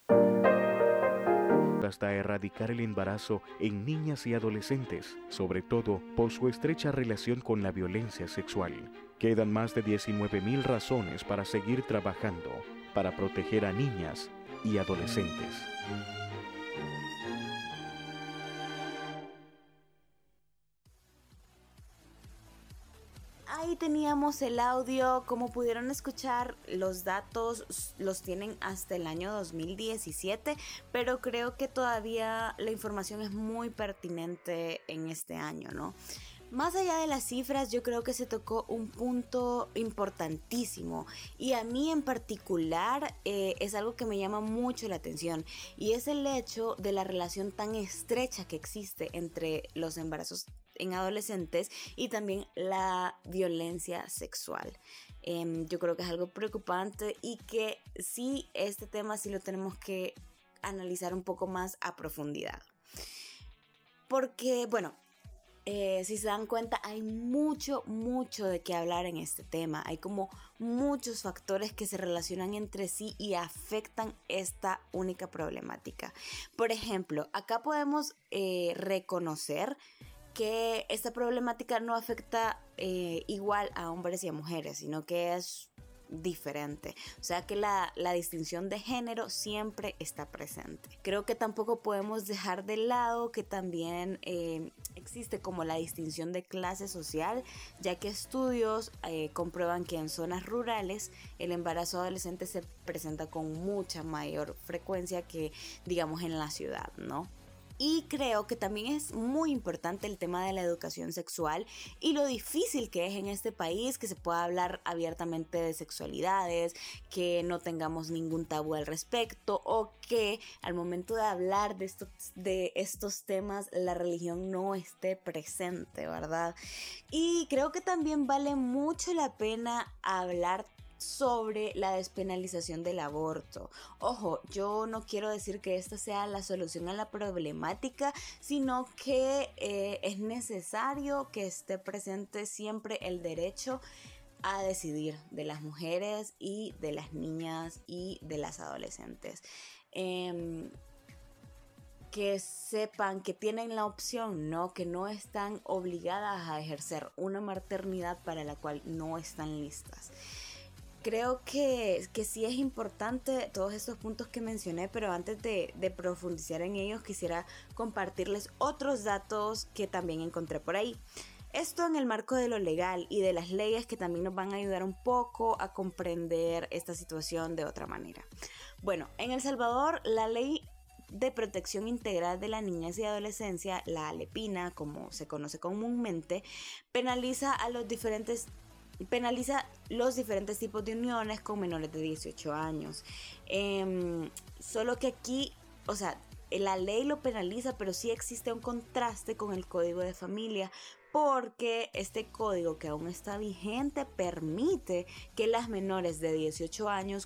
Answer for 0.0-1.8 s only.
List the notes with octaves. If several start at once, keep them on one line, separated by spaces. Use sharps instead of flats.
A#2 G3 D4 A#4 D5
C5 D#5
A#4 D5
C5 D#5
F4 G#4
D#3 G3 A#3 G4 A#4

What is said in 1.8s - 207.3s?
hasta erradicar el embarazo en niñas y adolescentes, sobre todo por su estrecha relación con la violencia sexual. Quedan más de 19.000 razones para seguir trabajando para proteger a niñas y adolescentes. Ahí teníamos el audio, como pudieron escuchar, los datos los tienen hasta el año 2017, pero creo que todavía la información es muy pertinente en este año, ¿no? Más allá de las cifras, yo creo que se tocó un punto importantísimo y a mí en particular eh, es algo que me llama mucho la atención y es el hecho de la relación tan estrecha que existe entre los embarazos en adolescentes y también la violencia sexual. Em, yo creo que es algo preocupante y que sí, este tema sí lo tenemos que analizar un poco más a profundidad. Porque, bueno, eh, si se dan cuenta, hay mucho, mucho de qué hablar en este tema. Hay como muchos factores que se relacionan entre sí y afectan esta única problemática. Por ejemplo, acá podemos eh, reconocer que esta problemática no afecta eh, igual a hombres y a mujeres, sino que es diferente. O sea que la, distinción de género siempre está presente. Creo que tampoco podemos dejar de lado que también eh, existe como la distinción de clase social, ya que estudios eh, comprueban que en zonas rurales el embarazo adolescente se presenta con mucha mayor frecuencia que digamos en la ciudad, ¿no? Y creo que también es muy importante el tema de la educación sexual y lo difícil que es en este país que se pueda hablar abiertamente de sexualidades, que no tengamos ningún tabú al respecto o que al momento de hablar de estos, de estos temas la religión no esté presente, ¿verdad? Y creo que también vale mucho la pena hablar sobre la despenalización del aborto. Ojo, yo no quiero decir que esta sea la solución a la problemática, sino que eh, es necesario que esté presente siempre el derecho a decidir de las mujeres y de las niñas y de las adolescentes. Em, que sepan que tienen la opción, ¿no? Que no están obligadas a ejercer una maternidad para la cual no están listas creo que, que, sí es importante todos estos puntos que mencioné, pero antes de, profundizar en ellos quisiera compartirles otros datos que también encontré por ahí. Esto en el marco de lo legal y de las leyes que también nos van a ayudar un poco a comprender esta situación de otra manera. Bueno, en El Salvador la ley de protección integral de la niñez y adolescencia, la ALEPINA, como se conoce comúnmente, penaliza a los diferentes penaliza los diferentes tipos de uniones con menores de 18 años. Em, solo que aquí, o sea, la ley lo penaliza, pero sí existe un contraste con el código de familia, porque este código que aún está vigente permite que las menores de 18 años